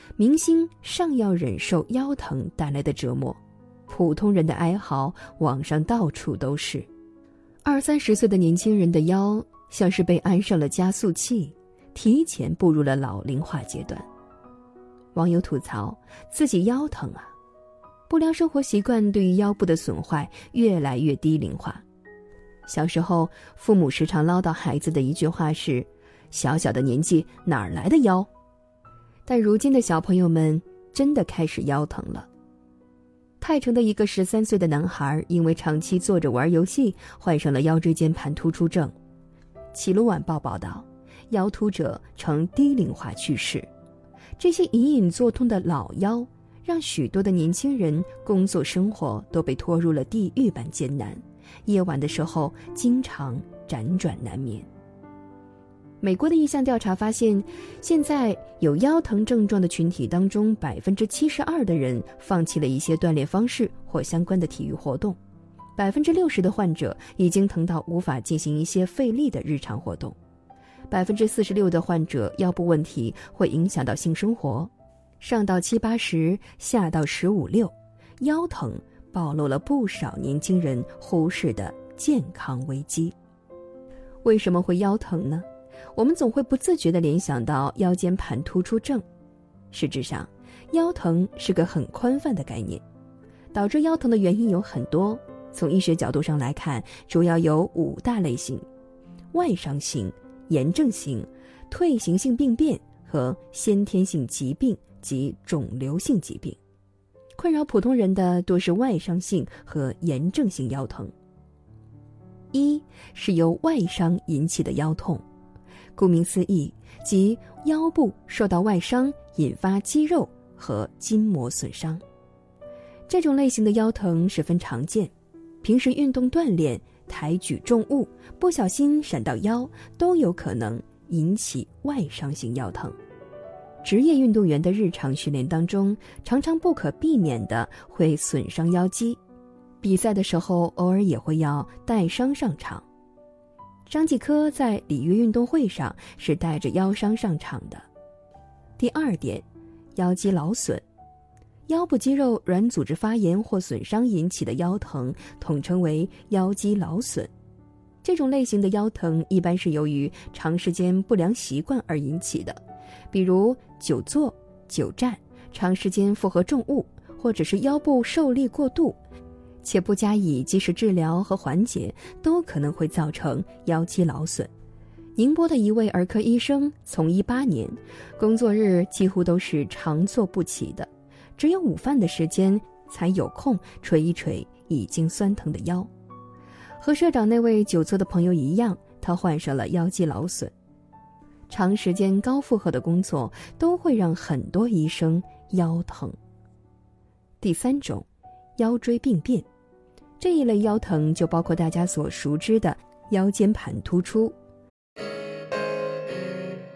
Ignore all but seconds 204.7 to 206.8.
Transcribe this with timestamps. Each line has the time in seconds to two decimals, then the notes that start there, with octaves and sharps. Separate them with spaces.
204.97 G#2 D#3 G#3 C#4 E4
205.52 G#2 D#3 G#3 C#4 E4 C5
206.07 F2 C3 D#3 F#3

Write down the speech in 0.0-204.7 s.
明星尚要忍受腰疼带来的折磨，普通人的哀嚎网上到处都是。二三十岁的年轻人的腰像是被安上了加速器，提前步入了老龄化阶段。网友吐槽自己腰疼啊，不良生活习惯对于腰部的损坏越来越低龄化。小时候，父母时常唠叨孩子的一句话是：“小小的年纪哪来的腰？”但如今的小朋友们真的开始腰疼了。泰城的一个十三岁的男孩因为长期坐着玩游戏，患上了腰椎间盘突出症。齐鲁晚报报道，腰突者呈低龄化趋势。这些隐隐作痛的老腰，让许多的年轻人工作生活都被拖入了地狱般艰难。夜晚的时候，经常辗转难眠。美国的一项调查发现，现在有腰疼症状的群体当中，百分之七十二的人放弃了一些锻炼方式或相关的体育活动，百分之六十的患者已经疼到无法进行一些费力的日常活动，百分之四十六的患者腰部问题会影响到性生活，上到七八十，下到十五六，腰疼。暴露了不少年轻人忽视的健康危机。为什么会腰疼呢？我们总会不自觉地联想到腰间盘突出症。实质上，腰疼是个很宽泛的概念。导致腰疼的原因有很多。从医学角度上来看，主要有五大类型：外伤型、炎症性、退行性病变和先天性疾病及肿瘤性疾病。困扰普通人的多是外伤性和炎症性腰疼。一是由外伤引起的腰痛，顾名思义，即腰部受到外伤引发肌肉和筋膜损伤。这种类型的腰疼十分常见，平时运动锻炼、抬举重物不小心闪到腰，都有可能引起外伤性腰疼。职业运动员的日常训练当中，常常不可避免的会损伤腰肌，比赛的时候偶尔也会要带伤上场。张继科在里约运动会上是带着腰伤上场的。第二点，腰肌劳损，腰部肌肉软组织发炎或损伤引起的腰疼，统称为腰肌劳损。这种类型的腰疼一般是由于长时间不良习惯而引起的。比如久坐、久站、长时间负荷重物，或者是腰部受力过度，且不加以及时治疗和缓解，都可能会造成腰肌劳损。宁波的一位儿科医生，从医八年，工作日几乎都是长坐不起的，只有午饭的时间才有空捶一捶已经酸疼的腰。和社长那位久坐的朋友一样，他患上了腰肌劳损。长时间高负荷的工作都会让很多医生腰疼。第三种，腰椎病变，这一类腰疼就包括大家所熟知的腰间盘突出。